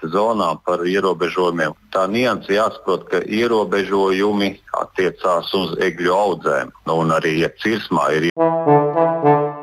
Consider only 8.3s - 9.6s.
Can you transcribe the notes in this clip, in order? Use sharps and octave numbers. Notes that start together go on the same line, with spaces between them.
E3
D3
E3
D3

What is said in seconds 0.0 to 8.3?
zonām, par ierobežojumiem. Tā nianses jāsaprot, ka ierobežojumi attiecās uz egļu audzēm. Nu, un arī, ja cirsmā ir